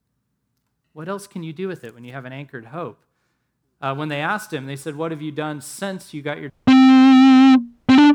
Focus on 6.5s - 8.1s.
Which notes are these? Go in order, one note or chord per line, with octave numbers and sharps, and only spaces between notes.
C4
C4
D4